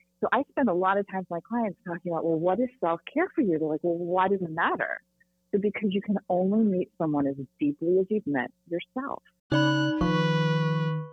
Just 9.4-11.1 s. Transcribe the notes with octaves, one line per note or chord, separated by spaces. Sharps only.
C#3 D#4 D5 B5 F#6
D#3 F3 B4 C#6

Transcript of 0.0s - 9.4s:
So I spend a lot of time with my clients talking about, well, what is self care for you? They're like, well, why does it matter? So because you can only meet someone as deeply as you've met yourself.